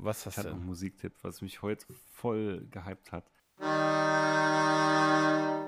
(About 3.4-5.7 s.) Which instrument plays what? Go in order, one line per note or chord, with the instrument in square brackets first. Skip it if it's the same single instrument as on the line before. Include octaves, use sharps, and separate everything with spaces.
[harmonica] D#3 G3 D#4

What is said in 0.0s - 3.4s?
Was Ich hast hatte du noch einen? Musiktipp, was mich heute voll gehypt hat.